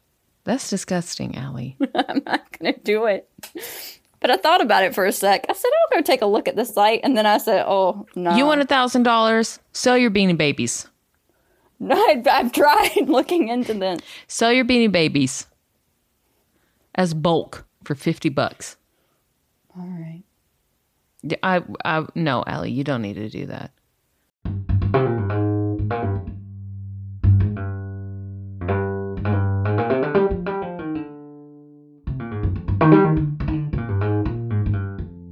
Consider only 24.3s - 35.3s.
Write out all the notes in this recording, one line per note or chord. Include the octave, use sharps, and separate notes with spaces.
G2
G2
G2
C3
A#2
G2
G#2
G#2
A#2
G2
F2
G2
G2
G#2
G2
F2
G2
G2
G#2
G2
G#2
A#2
C3
D3
G3
F3
G3
F3
D#3
D3
C3
A#2
G#2
F2
F2
G2
D#3
G3
D#3
D3
C3
D#3
D3
C3
A#2
G2
G#2
A#2
G#2
G#2
G2
F2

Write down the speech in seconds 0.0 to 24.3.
That's disgusting, Allie. I'm not gonna do it. But I thought about it for a sec. I said, I'll go take a look at the site, and then I said, Oh no, You want a thousand dollars? Sell your beanie babies. No, I've, I've tried looking into them. Sell your beanie babies as bulk for fifty bucks. All right. Yeah, I, I, no, Allie, you don't need to do that.